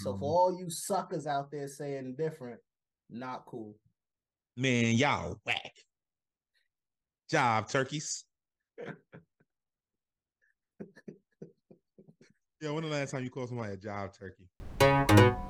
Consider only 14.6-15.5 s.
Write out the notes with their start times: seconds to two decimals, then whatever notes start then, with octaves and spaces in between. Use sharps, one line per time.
14.80 C#3
15.09 G#2
15.17 B2